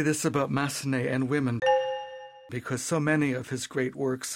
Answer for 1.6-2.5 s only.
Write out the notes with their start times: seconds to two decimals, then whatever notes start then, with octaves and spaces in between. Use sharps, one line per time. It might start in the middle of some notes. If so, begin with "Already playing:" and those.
1.62 C5 G#5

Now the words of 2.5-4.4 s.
because so many of his great works